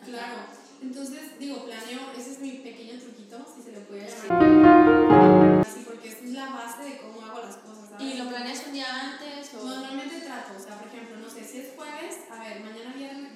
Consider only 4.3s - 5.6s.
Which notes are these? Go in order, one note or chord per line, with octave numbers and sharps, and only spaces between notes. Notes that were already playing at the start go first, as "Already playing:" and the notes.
Already playing: F3 F4 F#4
D#4
F4
A#4
G#2 D#3 F#3 G#4
D#4